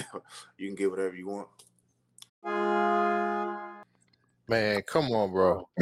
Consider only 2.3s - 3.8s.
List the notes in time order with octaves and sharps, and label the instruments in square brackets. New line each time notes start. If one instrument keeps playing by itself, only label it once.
[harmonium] G#3 F4 G#4 F5 G#5